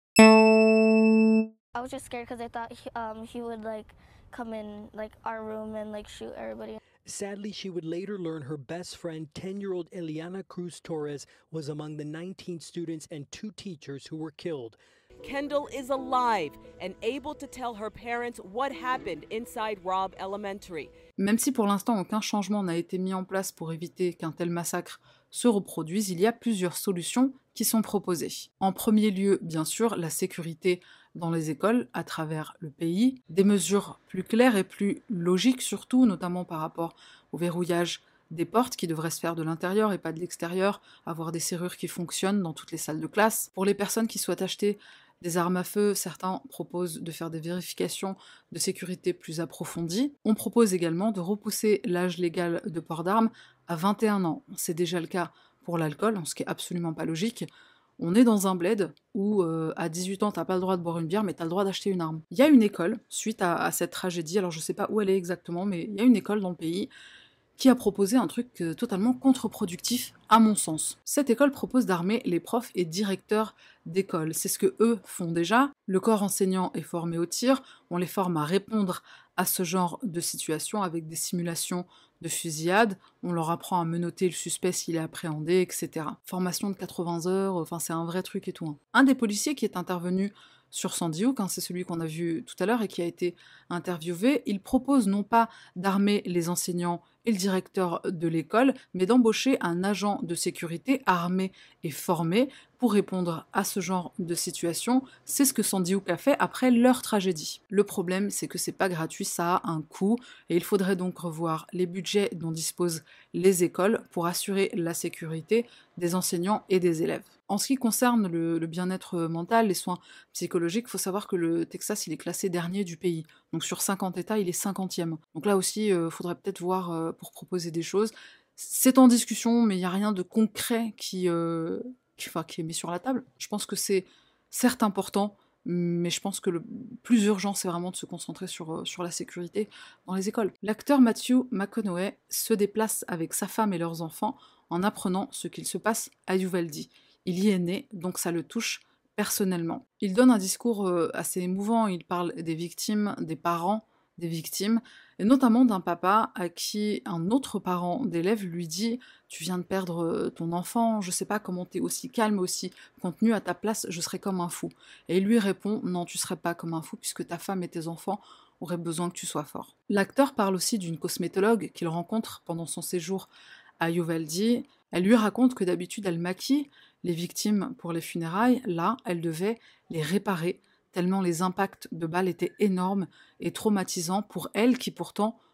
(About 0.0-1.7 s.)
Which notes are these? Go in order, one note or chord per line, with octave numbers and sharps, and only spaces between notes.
A3 E7